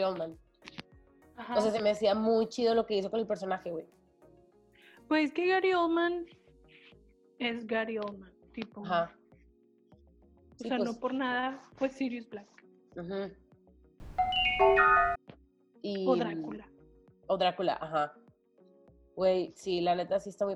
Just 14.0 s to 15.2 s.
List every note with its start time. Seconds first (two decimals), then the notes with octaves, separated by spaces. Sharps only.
14.18 F#5
14.32 F7 F#7
14.45 C#7 D#7
14.59 G4 E5 F#5 A5
14.76 D#6 F6 F#6 A6 A#6 D#7
14.97 F5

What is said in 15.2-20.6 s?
Y, o Drácula. O Drácula, ajá. Güey, sí, la neta sí está muy